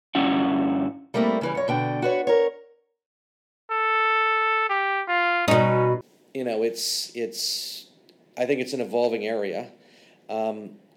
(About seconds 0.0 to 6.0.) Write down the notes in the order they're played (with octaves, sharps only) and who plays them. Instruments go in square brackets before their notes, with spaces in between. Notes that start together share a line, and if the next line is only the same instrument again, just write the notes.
[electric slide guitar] G2 C#4 E4 F#5
[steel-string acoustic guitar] G3 A3 A#3 C4 E4
C#3 E3 G3
F#2 C#5
B2 D3 G5
F#4 B4 C#5
A#4 C#5
[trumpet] A4
G4
F4
[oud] B2 D#4 [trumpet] C#4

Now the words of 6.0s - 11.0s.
you know it's it's I think it's an evolving area. Um,